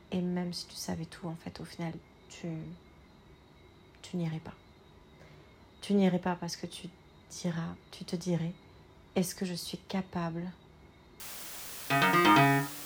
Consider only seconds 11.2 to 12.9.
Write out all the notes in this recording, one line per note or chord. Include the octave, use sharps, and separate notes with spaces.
C#3
F#2
F3
G#2
C#3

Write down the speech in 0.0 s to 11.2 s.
Et même si tu savais tout, en fait, au final, tu, tu n'irais pas. Tu n'irais pas parce que tu diras, tu te dirais, est-ce que je suis capable